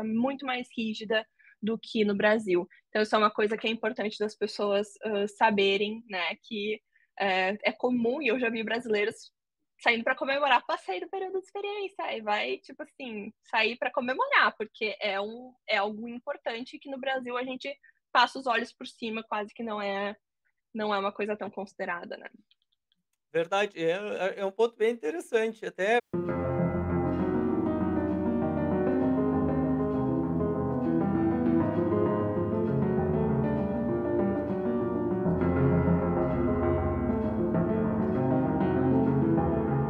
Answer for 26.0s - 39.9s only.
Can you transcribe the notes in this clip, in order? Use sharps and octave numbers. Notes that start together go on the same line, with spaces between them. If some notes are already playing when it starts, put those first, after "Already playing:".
F3
F2
C3
F1
F3
F2
D#4
F#3
A#3
A2
D#4
F#3
D4
F#3
A#3
D#3
D4
F#3
C4
D#3
G#3
D#2
C4
D#3
G#3
C3
E3
E2
G#3
C3
B3
E3
G3
A2
B3
E3
G#2
F3
G#3
G#2
G#2
F3
A3
C#3
F#3
D#2
A3
C#3
D4
G3
A#3
A#2
D4
G3
D4
F#3
A#3
A#2
D4
F#3
F1
F2
C#3
F1
F1
F2
C#2
B2
G#3
C#2
C#2
B2
A3
G#2
F3
A#1
A3
G#2
F#3
C3
D#3
C2
F#3
C3
A3
C#3
E3
D2
A3
C#3